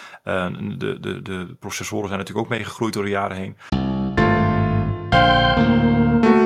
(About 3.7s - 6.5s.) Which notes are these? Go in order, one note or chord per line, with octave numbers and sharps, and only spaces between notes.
C2
G#1 G2 A3 F4 A6
A#1 D3 C5 F5 G5 C6 G6
D2 A2 A#3
A3 F#4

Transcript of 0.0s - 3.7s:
Uh, de, de, de processoren zijn natuurlijk ook meegegroeid door de jaren heen.